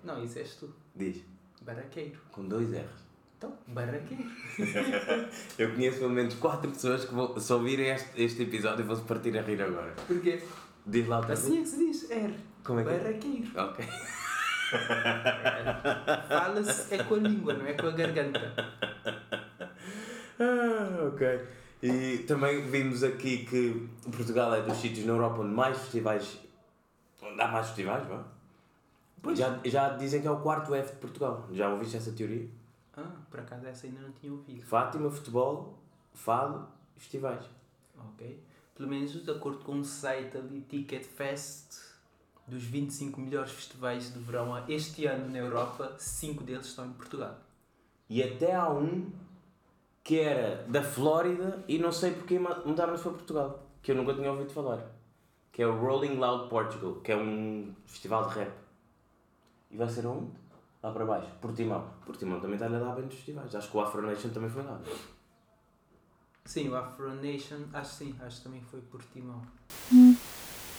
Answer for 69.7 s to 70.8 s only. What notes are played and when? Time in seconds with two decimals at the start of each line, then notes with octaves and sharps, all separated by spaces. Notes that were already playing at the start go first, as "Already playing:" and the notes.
69.91 B3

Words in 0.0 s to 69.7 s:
Não, isso és tu. Diz. Barraqueiro. Com dois R's. Então, barraqueiro. Eu conheço pelo menos quatro pessoas que vão, se ouvirem este, este episódio vão se partir a rir agora. Porquê? Diz lá outra Assim é que se diz, R. Como é que é? Barraqueiro. Ok. Fala-se é com a língua, não é com a garganta. Ah, ok. E também vimos aqui que Portugal é dos sítios na Europa onde mais festivais. onde há mais festivais, vá. Já, já dizem que é o quarto F de Portugal. Já ouviste essa teoria? Ah, por acaso essa ainda não tinha ouvido. Fátima, futebol, fado, festivais. Ok. Pelo menos de acordo com um site ali, Ticket Fest, dos 25 melhores festivais de verão este ano na Europa, 5 deles estão em Portugal. E até há um que era da Flórida e não sei porque mudaram-se para Portugal. Que eu nunca tinha ouvido falar. Que é o Rolling Loud Portugal, que é um festival de rap. E vai ser onde? Lá para baixo. Portimão. Portimão também está a dar bem nos festivais. Acho que o Afro Nation também foi lá. Sim, o Afro Nation, acho sim, acho que também foi por Timão.